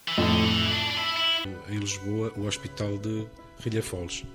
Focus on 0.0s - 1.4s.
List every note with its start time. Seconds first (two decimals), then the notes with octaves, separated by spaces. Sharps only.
0.08 E3
0.17 F2 A2 D3
0.44 E3
0.66 E4
0.71 D4
0.90 D4
0.97 E4
1.17 E4